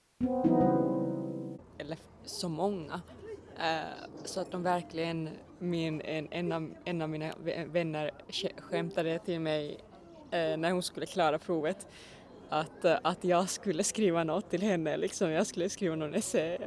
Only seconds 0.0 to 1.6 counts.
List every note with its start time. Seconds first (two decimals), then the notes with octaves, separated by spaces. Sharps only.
0.21 B3 C4
0.44 E3 F#3 B3 C4 D#4 E4
0.60 C#3 G3 C5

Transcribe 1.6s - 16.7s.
eller så många. Uh, så att de verkligen, min, en, en, av, en av mina vänner skämtade till mig uh, när hon skulle klara provet att, uh, att jag skulle skriva något till henne, liksom jag skulle skriva någon essä